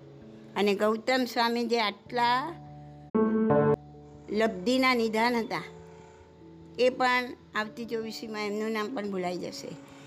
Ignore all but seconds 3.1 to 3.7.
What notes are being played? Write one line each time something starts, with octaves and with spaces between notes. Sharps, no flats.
A3
D3